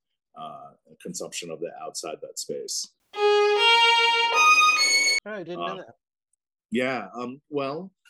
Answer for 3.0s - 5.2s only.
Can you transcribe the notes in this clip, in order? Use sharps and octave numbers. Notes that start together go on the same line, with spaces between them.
G#4
A#4
D#6
C#7